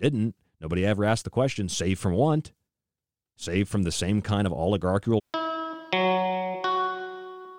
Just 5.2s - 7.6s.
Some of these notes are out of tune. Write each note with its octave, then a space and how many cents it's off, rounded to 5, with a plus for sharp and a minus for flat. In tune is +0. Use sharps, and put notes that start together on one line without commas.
E4 -35
F#3 +0
F#4 +5